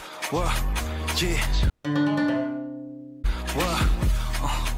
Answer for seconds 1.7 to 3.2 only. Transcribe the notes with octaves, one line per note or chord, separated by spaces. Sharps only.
D3
D4
G#3
D4
C3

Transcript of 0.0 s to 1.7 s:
我耶